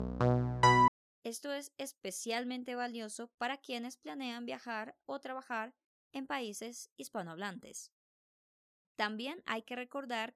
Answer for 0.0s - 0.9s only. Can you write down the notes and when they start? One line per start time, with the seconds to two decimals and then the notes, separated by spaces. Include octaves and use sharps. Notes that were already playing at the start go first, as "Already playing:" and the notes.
Already playing: B1
0.21 B2
0.63 B2 B5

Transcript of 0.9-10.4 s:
Esto es especialmente valioso para quienes planean viajar o trabajar en países hispanohablantes. También hay que recordar